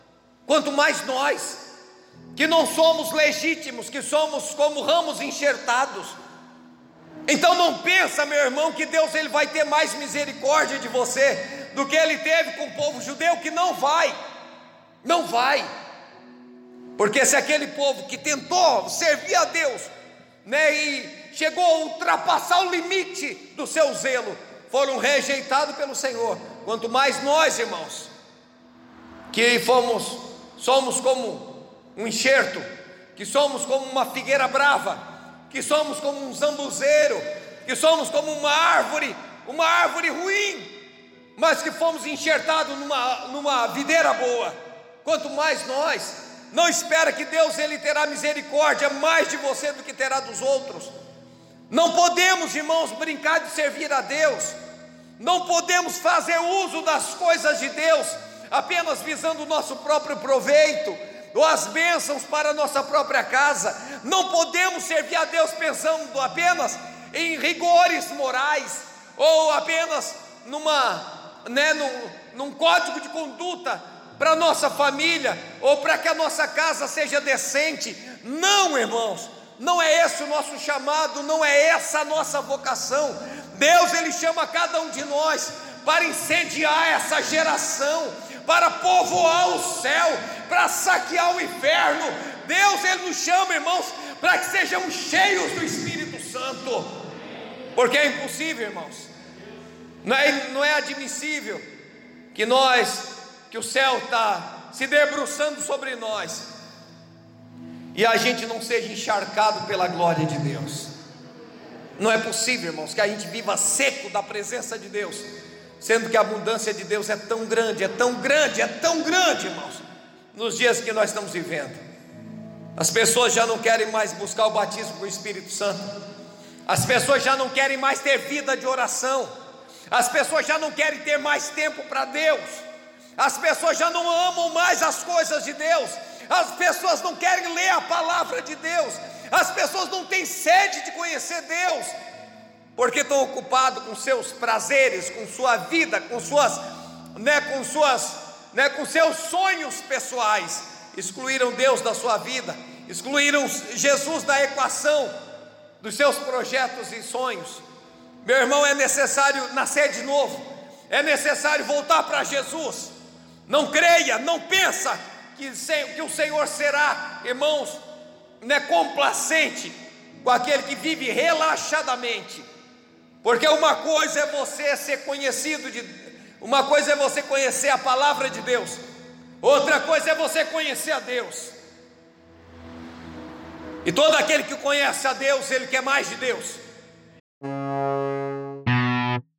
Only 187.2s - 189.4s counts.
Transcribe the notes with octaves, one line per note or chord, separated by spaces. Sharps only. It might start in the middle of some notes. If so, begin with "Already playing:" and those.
C#3
B2